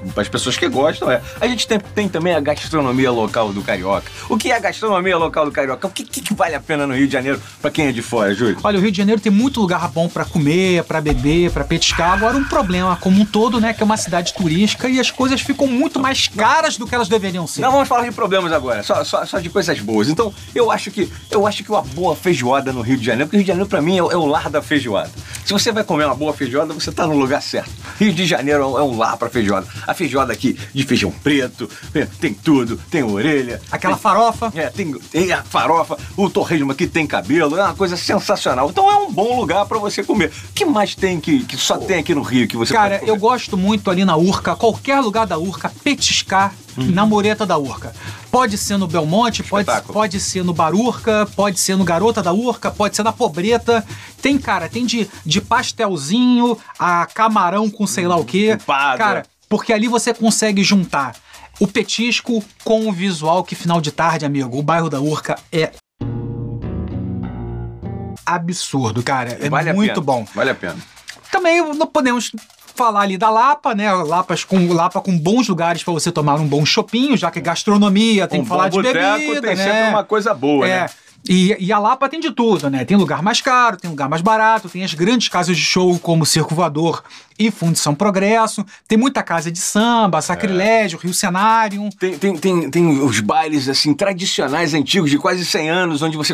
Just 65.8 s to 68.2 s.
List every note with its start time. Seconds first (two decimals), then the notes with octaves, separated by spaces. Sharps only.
66.01 E1 D2 A#2 C#4
66.62 A1 D#2 F#3
66.90 F#2 A#2 F#3 B3
67.23 A#1
67.82 F2 A#2 G3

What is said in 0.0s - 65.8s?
as pessoas que gostam, é. A gente tem, tem também a gastronomia local do Carioca. O que é a gastronomia local do Carioca? O que, que, que vale a pena no Rio de Janeiro pra quem é de fora, Júlio? Olha, o Rio de Janeiro tem muito lugar bom pra comer, pra beber, pra petiscar. Agora, um problema como um todo, né, que é uma cidade turística e as coisas ficam muito mais caras do que elas deveriam ser. Não vamos falar de problemas agora, só, só, só de coisas boas. Então, eu acho que eu acho que uma boa feijoada no Rio de Janeiro, porque o Rio de Janeiro pra mim é, o- é o lar da feijoada. Se você vai comer uma boa feijoada, você tá no lugar certo. Rio de Janeiro é um- lar pra feijoada. A feijoada aqui de feijão preto, tem- tem tudo, tem orelha, Aquela tem- farofa. é, tem, tem a farofa, o torresmo aqui tem cabelo, é uma coisa sensacional. Então é um bom lugar pra você comer. O que mais tem que, que só tem aqui no Rio que você Cara, eu gosto muito ali na Urca, qualquer lugar da Urca, petiscar na mureta da Urca. Pode ser no Belmonte, pode, Espetáculo. pode ser no Barurca, pode ser no Garota da Urca, pode ser na Pobreta. Tem, cara, tem de, de pastelzinho a camarão com sei lá o quê. Empada. Cara, porque ali você consegue juntar o petisco com o visual que final de tarde, amigo, o bairro da Urca é